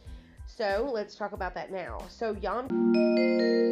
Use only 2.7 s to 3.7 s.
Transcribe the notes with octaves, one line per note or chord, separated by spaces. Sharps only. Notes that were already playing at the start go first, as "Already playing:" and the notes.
Already playing: G3 A#3 F4
D#5
C5
A#4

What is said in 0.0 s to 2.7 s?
So, let's talk about that now. So, Yom